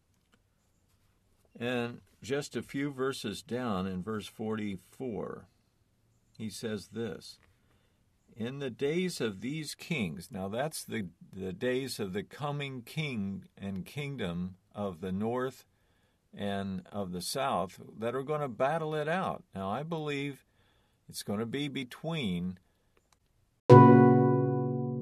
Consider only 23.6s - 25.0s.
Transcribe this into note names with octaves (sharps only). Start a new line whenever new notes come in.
A#2 C#3 F#4 B4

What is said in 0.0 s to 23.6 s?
And just a few verses down in verse 44, he says this In the days of these kings, now that's the, the days of the coming king and kingdom of the north and of the south that are going to battle it out. Now, I believe it's going to be between